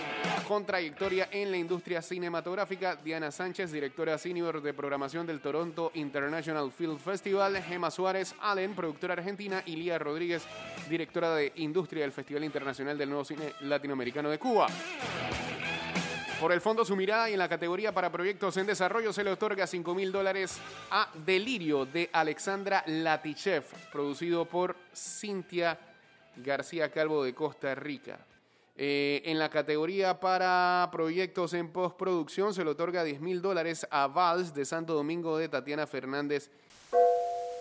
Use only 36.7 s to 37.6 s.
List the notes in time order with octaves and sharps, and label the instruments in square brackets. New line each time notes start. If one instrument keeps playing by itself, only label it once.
[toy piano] G4 B4 C#5 F5